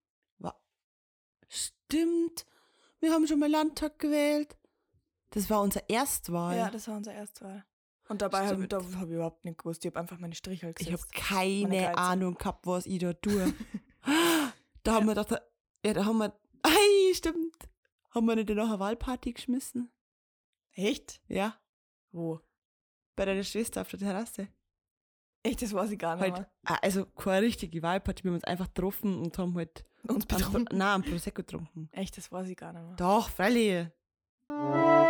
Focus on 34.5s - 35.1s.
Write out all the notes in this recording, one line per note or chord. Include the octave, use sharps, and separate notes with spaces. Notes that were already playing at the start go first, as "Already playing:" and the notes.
Already playing: D4
C#3
D3 E4 E5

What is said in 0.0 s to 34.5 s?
Wa- Stimmt. Wir haben schon mal Landtag gewählt. Das war unser Erstwahl. Ja, das war unser Erstwahl. Und dabei habe da hab ich überhaupt nicht gewusst. Ich habe einfach meine Striche ich habe gesetzt. keine Meine Geize. Ahnung gehabt, was ich da tue. da haben wir gedacht, ja, da haben wir, ei, stimmt. Haben wir nicht noch eine Wahlparty geschmissen? Echt? Ja, Wo? Bei deiner Schwester auf der Terrasse. Echt, das weiß ich gar nicht Halt, ah, also keine richtige Wahlparty, wir haben uns einfach getroffen und haben halt mehr. Uns betrunken. nein, einen Prosecco getrunken. Echt, das weiß ich gar nicht mehr. Doch, freilich.